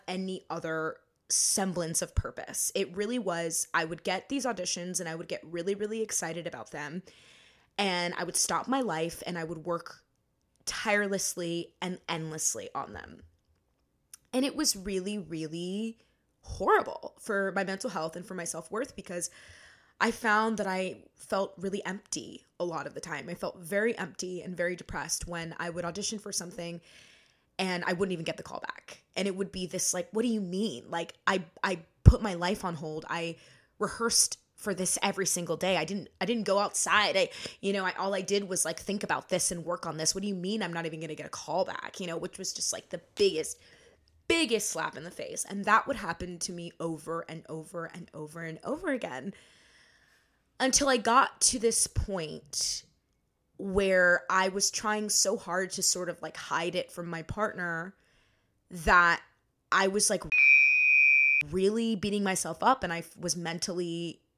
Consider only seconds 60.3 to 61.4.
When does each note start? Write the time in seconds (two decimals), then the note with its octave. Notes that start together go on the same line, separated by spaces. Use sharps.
60.32 D#7
60.38 D7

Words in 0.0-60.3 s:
any other semblance of purpose. It really was I would get these auditions and I would get really, really excited about them. And I would stop my life and I would work tirelessly and endlessly on them. And it was really, really horrible for my mental health and for my self worth because I found that I felt really empty a lot of the time. I felt very empty and very depressed when I would audition for something and I wouldn't even get the call back. And it would be this like, what do you mean? Like I I put my life on hold. I rehearsed for this every single day. I didn't I didn't go outside. I you know, I all I did was like think about this and work on this. What do you mean I'm not even going to get a call back? You know, which was just like the biggest biggest slap in the face. And that would happen to me over and over and over and over again until I got to this point where I was trying so hard to sort of like hide it from my partner that I was like